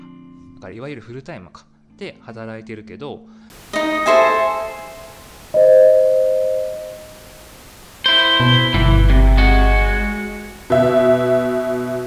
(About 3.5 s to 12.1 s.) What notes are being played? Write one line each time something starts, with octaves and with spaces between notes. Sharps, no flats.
D#4 D#5
A4 C5 E5 G#5
C5 D#5
E4 C5
B2
G1 E3
C3
G#3 F#4
B2 E5